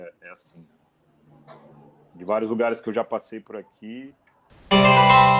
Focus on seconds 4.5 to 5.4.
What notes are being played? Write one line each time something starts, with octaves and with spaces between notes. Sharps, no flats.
C3 G3 D5
C5
B4
C4 C5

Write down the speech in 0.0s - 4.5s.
é, é, é assim. De vários lugares que eu já passei por aqui,